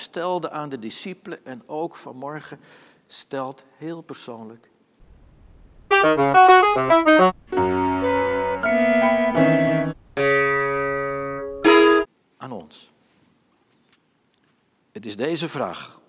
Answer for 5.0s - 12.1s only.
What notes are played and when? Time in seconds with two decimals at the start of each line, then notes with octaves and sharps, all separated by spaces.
5.91 G4
6.04 D#3
6.18 C#3
6.34 F#4
6.49 F#4
6.63 G#4
6.76 C3
6.90 E4
7.06 D#4
7.19 F#3
7.52 F#2 C#4 F#4
8.02 B4
8.63 A#3 B3 E5 F6 C#7
9.01 G5 B5 C#7
9.34 D#3 E3 C4 C#4 E5
10.17 C#3
11.64 E4 G#4 A#4